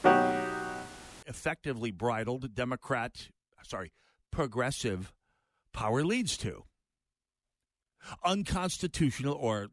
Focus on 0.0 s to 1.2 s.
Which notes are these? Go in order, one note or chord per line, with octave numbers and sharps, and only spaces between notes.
B2 F#3 D#4 F#4 G4